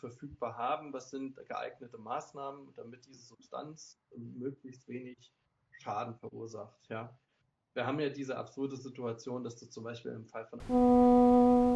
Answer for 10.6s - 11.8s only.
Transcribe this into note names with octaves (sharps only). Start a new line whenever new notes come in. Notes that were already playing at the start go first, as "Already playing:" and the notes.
B3